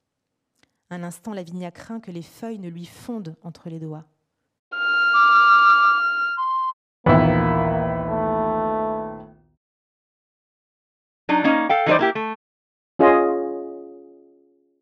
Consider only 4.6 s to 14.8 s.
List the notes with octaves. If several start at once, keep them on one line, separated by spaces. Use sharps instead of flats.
F6
D6
C6
A#1 D#2 E3 A#3 B3 E4
A3
F#3 D4 D#4
A#3 C#4 D#4
A4 F5 G5
E3 G3 D#4 G#4 C5 D5
A#3 E4 G4
A3
C#4 F4 G#4 D#5